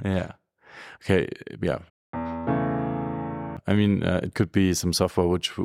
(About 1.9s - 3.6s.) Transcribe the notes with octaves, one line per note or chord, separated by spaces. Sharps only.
E2
C#3 E3 A3